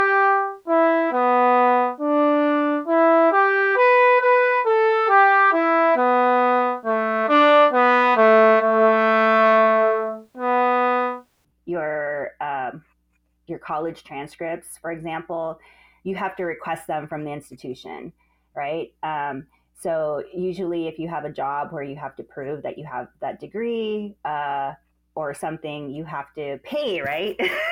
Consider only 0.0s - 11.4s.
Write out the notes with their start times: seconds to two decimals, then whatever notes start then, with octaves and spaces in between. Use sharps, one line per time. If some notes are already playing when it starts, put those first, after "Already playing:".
Already playing: G4
0.68 E4
1.12 B3
1.99 D4
2.88 E4
3.31 G4
3.77 B4
4.19 B4
4.65 A4
5.08 G4
5.53 E4
5.96 B3
6.85 A3
7.29 D4
7.72 B3
8.17 A3
8.60 A3
10.36 B3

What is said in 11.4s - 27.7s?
Your um, your college transcripts, for example, you have to request them from the institution, right? Um, so usually, if you have a job where you have to prove that you have that degree, uh, or something you have to pay, right?